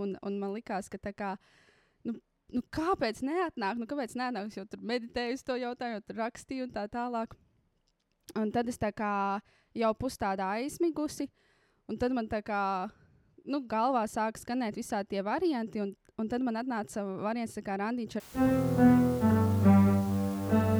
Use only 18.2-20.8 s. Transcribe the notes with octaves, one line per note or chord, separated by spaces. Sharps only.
E2 B2 C4
B3
G2 A3
G3
G2
A3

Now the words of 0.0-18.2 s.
Un, un man likās, ka tā kā, nu, nu, kāpēc neatnāk, nu, kāpēc neatnāk, es jau tur meditēju to jautājumu, jau tur rakstīju un tā tālāk. Un tad es tā kā jau pustādā aizmigusi, un tad man tā kā, nu, galvā sāk skanēt visādi tie varianti, un, un tad man atnāca variants, kā randiņš